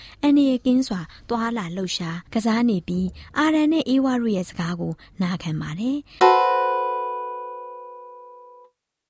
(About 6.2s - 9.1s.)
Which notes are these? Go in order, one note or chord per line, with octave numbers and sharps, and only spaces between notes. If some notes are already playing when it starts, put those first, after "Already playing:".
F#4 A4 B4 C5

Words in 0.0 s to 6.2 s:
အန်ရီကင်းစွာသွာလာလှုပ်ရှားကစားနေပြီးအာရန်နဲ့အေဝါတို့ရဲ့စကားကိုနားခံပါတယ်။